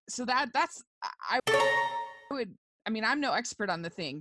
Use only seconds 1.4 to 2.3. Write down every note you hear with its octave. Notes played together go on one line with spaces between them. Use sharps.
A4
C#5
A#5